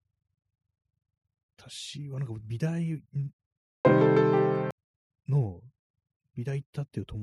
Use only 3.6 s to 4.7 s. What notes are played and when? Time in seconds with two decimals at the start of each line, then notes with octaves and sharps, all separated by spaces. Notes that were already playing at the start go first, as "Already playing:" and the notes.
3.85 C3 D#3 G3 C5
4.01 A4
4.16 A4
4.33 G4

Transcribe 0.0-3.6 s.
私はなんか美大